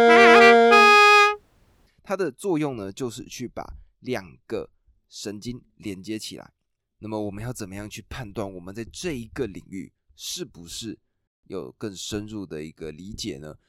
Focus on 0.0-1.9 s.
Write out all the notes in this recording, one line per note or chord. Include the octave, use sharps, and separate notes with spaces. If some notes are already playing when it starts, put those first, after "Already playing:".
Already playing: A#3
E4
G4
E4
G#4
G4
G#4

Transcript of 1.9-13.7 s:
它的作用呢，就是去把两个神经连接起来。那么我们要怎么样去判断我们在这一个领域是不是有更深入的一个理解呢？